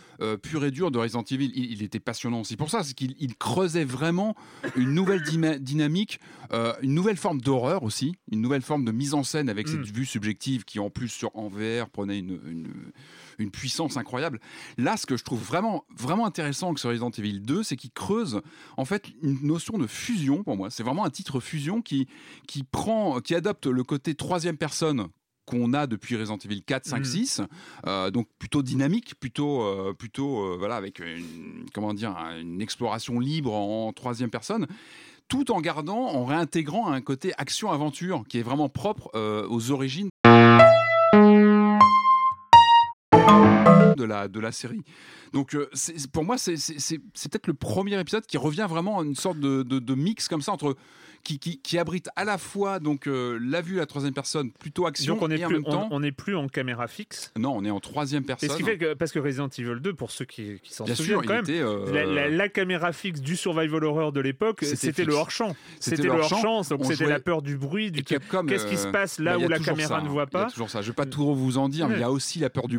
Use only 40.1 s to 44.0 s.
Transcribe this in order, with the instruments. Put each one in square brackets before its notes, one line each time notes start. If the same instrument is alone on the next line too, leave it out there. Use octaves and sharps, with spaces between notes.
[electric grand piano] A#2
E5
G#3
C6
A#5
[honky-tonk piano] A#1 E3 A4
[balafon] G#3 C6
[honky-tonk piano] A1 A2
[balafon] E3 G3 [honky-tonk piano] E5
[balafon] A4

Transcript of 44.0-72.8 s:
de la de la série. Donc, euh, pour moi, c'est c'est- c'est- c'est peut-être le premier épisode qui revient vraiment à une sorte de, de, de mix comme ça entre qui, qui, qui abrite à la fois donc euh, la vue à la troisième personne, plutôt action, Donc on est et en plus même temps, on, on est plus en caméra fixe. non, on est en troisième personne. ce qui fait que parce que Resident Evil 2 pour ceux qui, qui s'en souviennent sûr, quand même. était. euh, La, la- la caméra fixe du survival horror de l'époque, C'était le fixe. hors-champ. C'était le hors-champ. hors-champ, donc On c'était la peur du bruit, du qu'est-ce qui euh, se passe là bah, où la caméra ça, ne hein. voit Il y a pas. toujours ça. Je vais pas trop vous en dire, mais il y a aussi la peur du